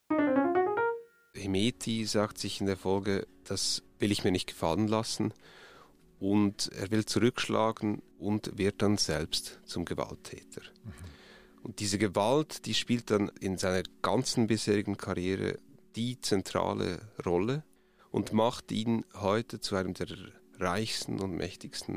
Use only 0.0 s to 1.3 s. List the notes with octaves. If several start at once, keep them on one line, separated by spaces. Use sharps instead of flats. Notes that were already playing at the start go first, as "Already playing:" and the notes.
D#4
D4
C4
C#4
F4
F#4
G#4
A#4